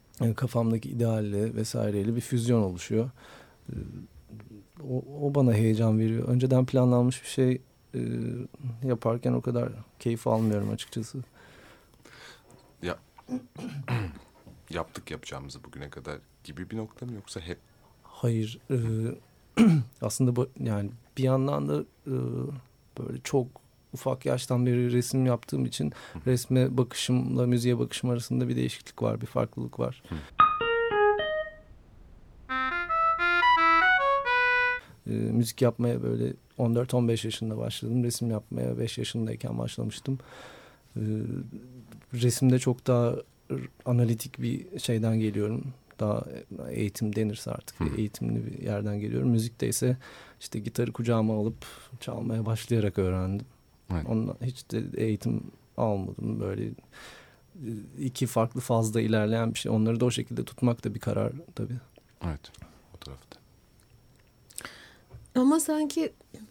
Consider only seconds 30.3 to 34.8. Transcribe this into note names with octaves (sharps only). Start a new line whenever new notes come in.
D#6
A#4
G#4
D#5
C4
F4
E5
F4
B5
E4
F#5
C#5
B4